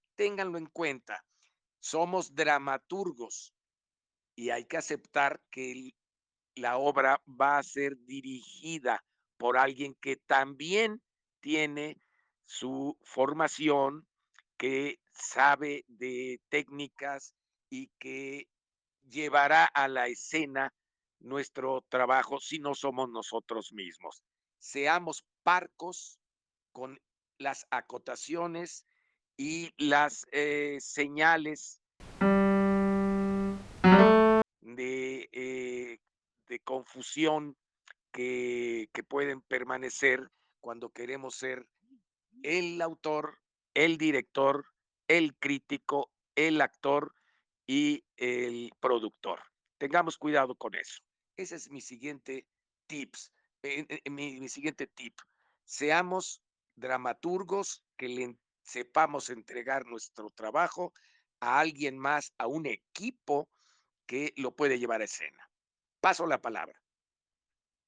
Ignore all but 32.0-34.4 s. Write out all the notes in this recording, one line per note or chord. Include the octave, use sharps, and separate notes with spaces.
G3
F#3
G3
A3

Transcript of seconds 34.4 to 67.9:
de, eh, de confusión que, que pueden permanecer cuando queremos ser el autor, el director, el crítico, el actor y el productor. Tengamos cuidado con eso. Ese es mi siguiente tips, mi, siguiente tip. Seamos dramaturgos que le sepamos entregar nuestro trabajo a alguien más, a un equipo que lo puede llevar a escena. Paso la palabra.